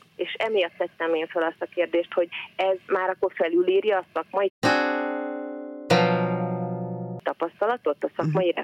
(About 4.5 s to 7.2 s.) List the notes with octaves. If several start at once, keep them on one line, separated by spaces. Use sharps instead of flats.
C4 D4 F#4 G#4
B2 F3 F#3 F5 G5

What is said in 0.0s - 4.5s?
és emiatt tettem én fel azt a kérdést, hogy ez már akkor felülírja a szakmai